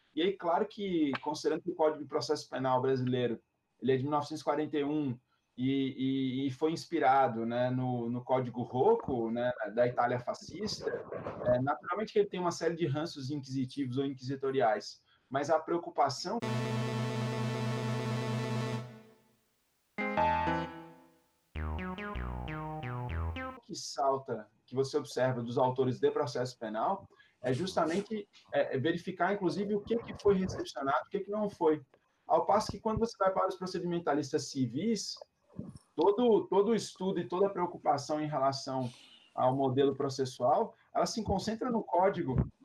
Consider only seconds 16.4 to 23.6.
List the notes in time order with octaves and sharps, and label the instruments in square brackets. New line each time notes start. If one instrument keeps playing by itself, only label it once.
[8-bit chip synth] B2 A3
[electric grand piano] G#3 C4 [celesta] C7
[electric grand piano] E2 [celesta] D#5 G#5 A5
[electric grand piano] E3 C4
[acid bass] D#2
F#3
G#3
B1
D#3
B2
E2
C4